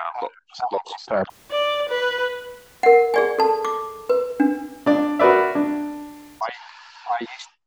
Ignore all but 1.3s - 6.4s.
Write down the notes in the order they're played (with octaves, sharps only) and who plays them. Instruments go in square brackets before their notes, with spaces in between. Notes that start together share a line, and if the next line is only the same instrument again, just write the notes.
[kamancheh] D5
B4
[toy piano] A#4 F#5
G#4 D5 G#5
A4 A5
D6
B4
D4
[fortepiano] D4 D5
F#4 A#4 B4 D5 E5
D4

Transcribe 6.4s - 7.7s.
I, I used